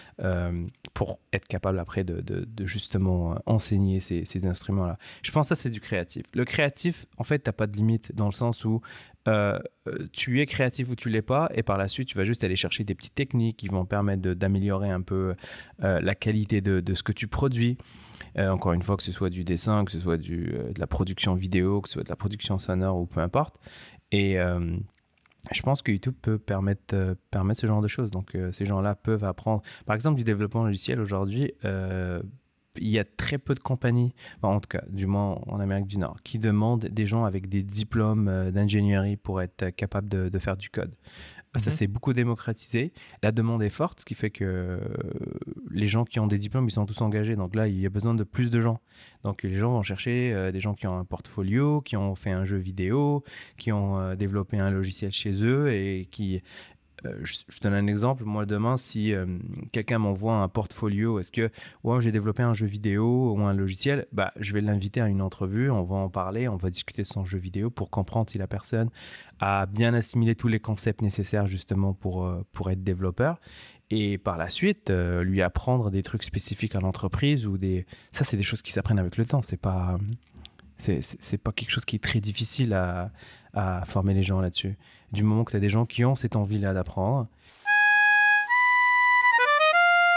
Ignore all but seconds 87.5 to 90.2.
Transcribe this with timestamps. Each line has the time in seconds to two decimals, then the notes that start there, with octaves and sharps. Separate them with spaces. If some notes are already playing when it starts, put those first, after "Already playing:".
87.68 G#5
88.50 B5
89.22 B5
89.33 A#5
89.39 B4
89.46 D5
89.60 D#5
89.74 F5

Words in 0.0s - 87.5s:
euh, pour être capable après de, de, justement enseigner ces, ces Je pense que ça, c'est du créatif. Le créatif, en fait, tu n'as pas de limite dans le sens où tu es créatif ou tu l'es pas, et par la suite, tu vas juste aller chercher des petites techniques qui vont permettre d'améliorer un peu la qualité de, ce que tu produis. encore une fois, que ce soit du dessin, que ce soit de la production vidéo, que ce soit de la production sonore ou peu importe. Et je pense que YouTube peut permettre, euh, ce genre de choses. Donc, euh, ces gens-là peuvent apprendre. Par exemple, du développement logiciel aujourd'hui, euh, il y a très peu de compagnies, en tout cas, du moins en Amérique du Nord, qui demandent des gens avec des diplômes d'ingénierie pour être capables de, de, faire du code. Ça mhm. s'est beaucoup démocratisé. La demande est forte, ce qui fait que les gens qui ont des diplômes, ils sont tous engagés. Donc là, il y a besoin de plus de gens. Donc les gens vont chercher euh, des gens qui ont un portfolio, qui ont fait un jeu vidéo, qui ont euh, développé un logiciel chez eux et qui euh, je, donne un exemple. Moi, demain, si quelqu'un m'envoie un portfolio, est-ce que ouais, j'ai développé un jeu vidéo ou un logiciel bah, Je vais l'inviter à une entrevue, on va en parler, on va discuter de son jeu vidéo pour comprendre si la personne a bien assimilé tous les concepts nécessaires justement pour, pour être développeur. Et par la suite euh, lui apprendre des trucs spécifiques à l'entreprise ou des ça c'est des choses qui s'apprennent avec le temps. C'est pas c'est pas quelque chose qui est très difficile à, à former les gens là-dessus. Du moment que tu as des gens qui ont cette envie là d'apprendre